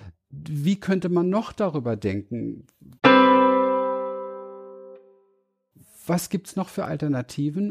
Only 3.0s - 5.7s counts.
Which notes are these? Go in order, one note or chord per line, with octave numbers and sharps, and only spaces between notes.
G3 C4 B4